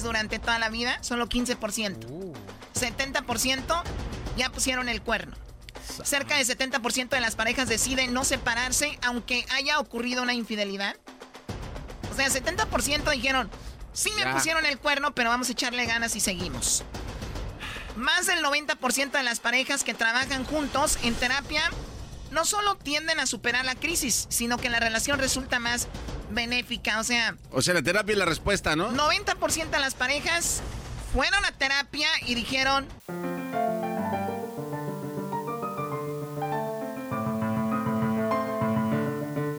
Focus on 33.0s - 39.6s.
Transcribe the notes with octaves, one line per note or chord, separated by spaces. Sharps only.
F3
C4
C4
A3 F5
F3
A3 G5
G2
A5
G3 G5
A#3
A#3
D3
D3 A5
G3
D3
G3
D3 A#5
A#3 D6
G3 D#6
D3 D6
D3 C6
D3
D3
D3
G5
A3 A5
A3
C4
C4
A2 D6
A2
A2
A2
C4 D#6
A2
A2
A3
C4 C6
A3
A2
A2
D3
D3
D3
D3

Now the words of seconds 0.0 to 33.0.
durante toda la vida. Solo 15%. 70% ya pusieron el cuerno. Cerca del 70% de las parejas deciden no separarse aunque haya ocurrido una infidelidad. O sea, 70% dijeron, sí me pusieron el cuerno, pero vamos a echarle ganas y seguimos. Más del 90% de las parejas que trabajan juntos en terapia no solo tienden a superar la crisis, sino que la relación resulta más benéfica. O sea... O sea, la terapia es la respuesta, ¿no? 90% de las parejas fueron a terapia y dijeron,